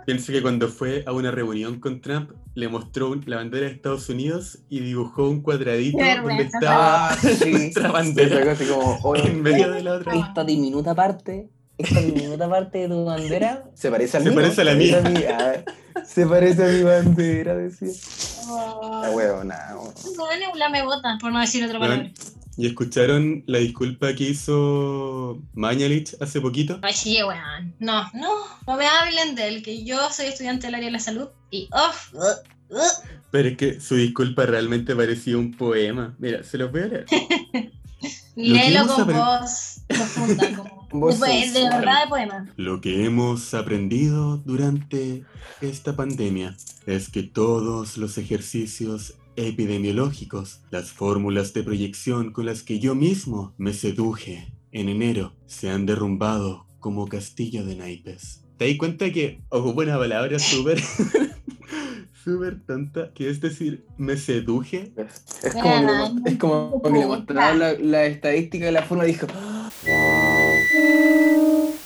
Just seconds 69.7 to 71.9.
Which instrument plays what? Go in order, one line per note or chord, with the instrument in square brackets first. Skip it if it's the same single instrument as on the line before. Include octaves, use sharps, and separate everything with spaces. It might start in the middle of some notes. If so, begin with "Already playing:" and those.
[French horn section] D#2 A2 [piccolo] B6
[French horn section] D4 D#4